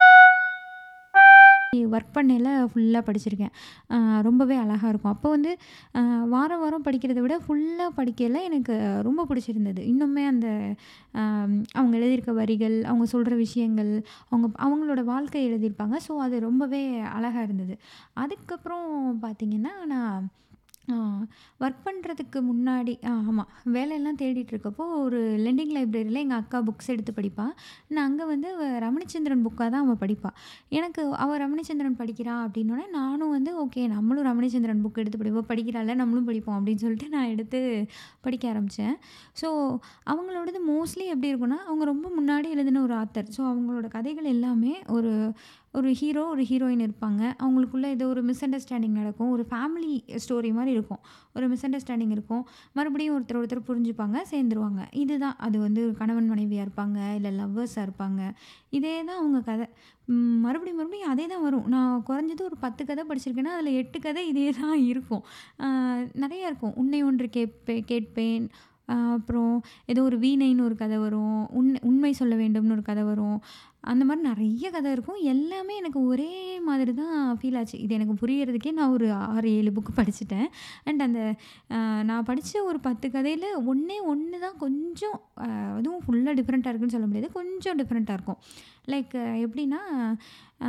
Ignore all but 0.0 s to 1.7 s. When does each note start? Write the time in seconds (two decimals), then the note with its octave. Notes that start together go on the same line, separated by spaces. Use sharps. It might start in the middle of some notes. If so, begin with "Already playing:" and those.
Already playing: F#5
1.15 G5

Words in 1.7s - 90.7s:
ஒர்க் பண்ணையில் ஃபுல்லாக படிச்சிருக்கேன். ரொம்பவே அழகாக இருக்கும். அப்போ வந்து வாரம் வாரம் படிக்கிறத விட ஃபுல்லாக படிக்கையில் எனக்கு ரொம்ப பிடிச்சிருந்தது. இன்னுமே அந்த அவங்க எழுதியிருக்க வரிகள் அவங்க சொல்கிற விஷயங்கள் அவங்க அவங்களோட வாழ்க்கை எழுதியிருப்பாங்க. ஸோ அது ரொம்பவே அழகாக இருந்தது. அதுக்கப்புறம் பார்த்திங்கன்னா நான் ஒர்க் பண்ணுறதுக்கு முன்னாடி ஆமாம் வேலையெல்லாம் தேடிட்டு இருக்கப்போ ஒரு லெண்டிங் லைப்ரரியில் எங்கள் அக்கா புக்ஸ் எடுத்து படிப்பாள் நான் அங்கே வந்து ரமணிச்சந்திரன் புக்காக தான் அவள் படிப்பாள் எனக்கு அவள் ரமணிச்சந்திரன் படிக்கிறா அப்படின்னோடனே நானும் வந்து ஓகே நம்மளும் ரமணிச்சந்திரன் புக் எடுத்து படிப்போம். படிக்கிறாள் நம்மளும் படிப்போம். அப்படின்னு சொல்லிட்டு நான் எடுத்து படிக்க ஆரம்பித்தேன் ஸோ அவங்களோடது மோஸ்ட்லி எப்படி இருக்குன்னா அவங்க ரொம்ப முன்னாடி எழுதின ஒரு ஆத்தர் ஸோ அவங்களோட கதைகள் எல்லாமே ஒரு ஒரு ஹீரோ ஒரு ஹீரோயின் இருப்பாங்க. அவங்களுக்குள்ள ஏதோ ஒரு மிஸ் அண்டர்ஸ்டாண்டிங் நடக்கும். ஒரு ஃபேமிலி ஸ்டோரி மாதிரி இருக்கும். ஒரு மிஸ் அண்டர்ஸ்டாண்டிங் இருக்கும். மறுபடியும் ஒருத்தர் ஒருத்தர் புரிஞ்சுப்பாங்க சேர்ந்துருவாங்க. இதுதான். அது வந்து கணவன் மனைவியாக இருப்பாங்க இல்லை லவ்வர்ஸாக இருப்பாங்க. இதே தான் அவங்க கதை. மறுபடியும் மறுபடியும் அதே தான் வரும். நான் குறைஞ்சது ஒரு பத்து கதை படிச்சிருக்கேன்னா அதில் எட்டு கதை இதே தான் இருக்கும். நிறையா இருக்கும். உன்னை ஒன்று கேட்பே கேட்பேன். அப்புறம் ஏதோ ஒரு வீணைன்னு ஒரு கதை வரும். உண் உண்மை சொல்ல வேண்டும்னு ஒரு கதை வரும். அந்த மாதிரி நிறைய கதை இருக்கும். எல்லாமே எனக்கு ஒரே மாதிரி தான் ஃபீல் ஆச்சு. இது எனக்கு புரியறதுக்கே நான் ஒரு ஆறு ஏழு புக்கு படிச்சுட்டேன். அண்ட் அந்த நான் படித்த ஒரு பத்து கதையில் ஒன்றே ஒன்று தான் கொஞ்சம் அதுவும் ஃபுல்லாக டிஃப்ரெண்ட்டாக இருக்குன்னு சொல்ல முடியாது. கொஞ்சம் டிஃப்ரெண்ட்டாக இருக்கும். லைக் எப்படின்னா